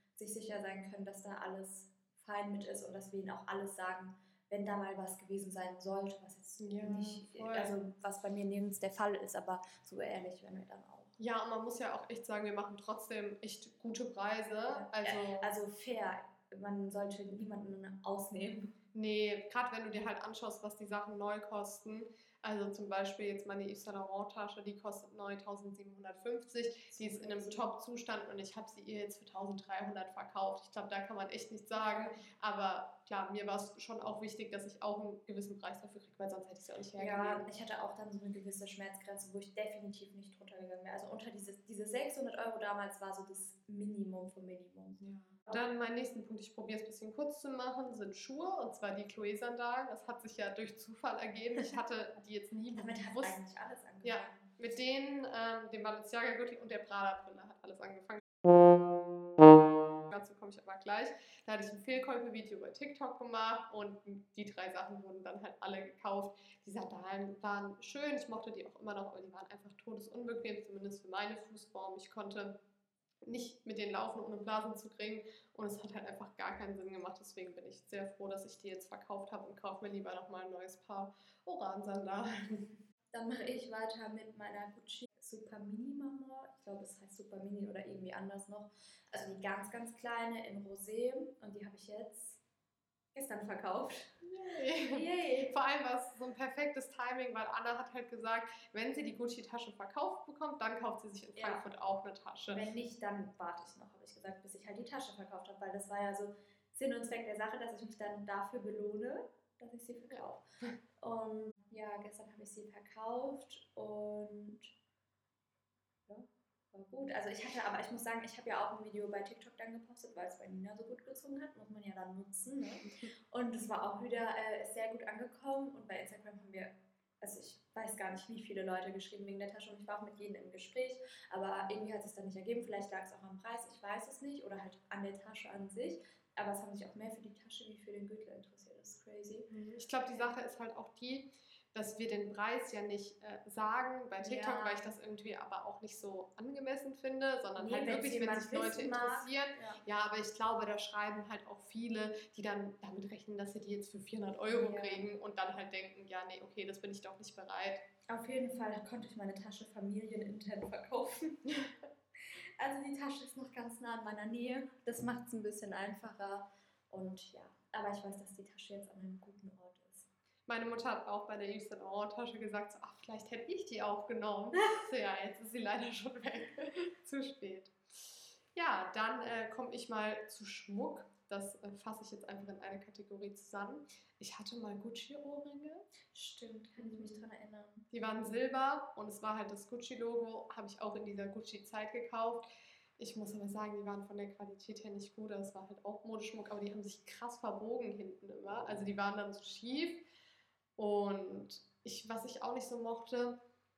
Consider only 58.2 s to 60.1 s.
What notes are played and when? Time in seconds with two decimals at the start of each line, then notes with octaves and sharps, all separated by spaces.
58.45 F3
59.39 D#3